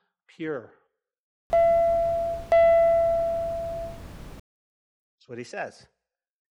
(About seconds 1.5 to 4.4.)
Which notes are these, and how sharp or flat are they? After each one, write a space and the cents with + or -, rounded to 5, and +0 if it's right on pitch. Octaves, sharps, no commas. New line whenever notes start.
E5 +35
E5 +25